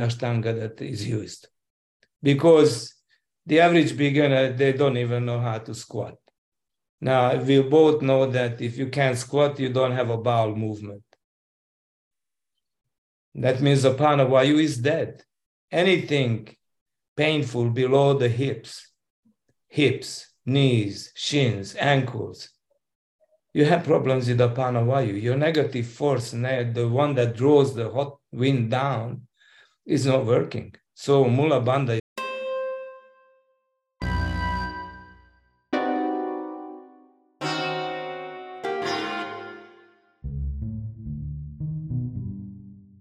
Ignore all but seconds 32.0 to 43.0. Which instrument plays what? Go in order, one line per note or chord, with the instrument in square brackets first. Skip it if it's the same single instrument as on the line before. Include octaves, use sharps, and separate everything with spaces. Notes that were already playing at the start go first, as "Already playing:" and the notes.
[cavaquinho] C5
[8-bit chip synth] B1 [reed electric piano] F2 [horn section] B5 [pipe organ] G6
[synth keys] C4 D#4 F#4 G4 B4 D5
[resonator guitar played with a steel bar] D#3 C#4 D#4 [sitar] C4 F#4
[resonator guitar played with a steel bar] A#3 G4
[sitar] G#2 F4
[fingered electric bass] C#2
A2
D2
D#3
B2
G2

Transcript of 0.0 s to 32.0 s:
Ashtanga that is used, because the average beginner uh, they don't even know how to squat now, we both know that if you can't squat, you don't have a bowel movement. That means the Pranavayu is dead. Anything painful below the hips, hips, knees, shins, ankles, you have problems with the Pranavayu. Your negative force, the one that draws the hot wind down, is not working. So Mula Bandha